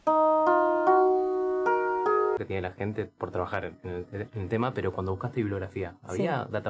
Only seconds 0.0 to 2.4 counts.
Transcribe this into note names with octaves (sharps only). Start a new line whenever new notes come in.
D#4
F4
F#4
A#4
G#4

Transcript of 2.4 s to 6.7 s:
Que tiene la gente por trabajar en el, tema, pero cuando buscaste bibliografía, ¿había data